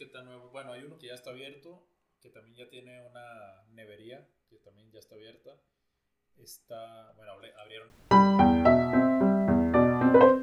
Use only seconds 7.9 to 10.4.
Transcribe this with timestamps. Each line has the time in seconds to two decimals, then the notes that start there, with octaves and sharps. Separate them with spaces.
8.11 G3 B5
8.39 E2 G5
8.65 B2 E5
8.93 C4
9.21 G3
9.48 E2
9.74 B2 D5
10.01 C4
10.14 B4
10.21 C5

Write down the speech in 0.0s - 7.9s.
qué tan nuevo. Bueno, hay uno que ya está abierto, que también ya tiene una nevería, que también ya está abierta. Está, bueno, abrieron